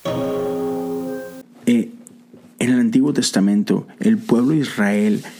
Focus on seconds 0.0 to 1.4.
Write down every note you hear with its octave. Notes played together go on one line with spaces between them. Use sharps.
F3 C4 D#4 G#4 C#5
C5